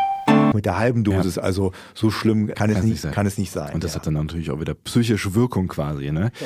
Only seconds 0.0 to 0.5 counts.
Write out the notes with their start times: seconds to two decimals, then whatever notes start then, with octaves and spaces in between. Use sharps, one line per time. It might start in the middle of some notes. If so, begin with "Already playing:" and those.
Already playing: G5
0.28 D3 A3 C4 A5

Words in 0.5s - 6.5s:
mit der halben Dosis, ja. also so schlimm kann, kann es nicht, sein. kann es nicht sein. Und das ja. hat dann natürlich auch wieder psychische Wirkung quasi, ne?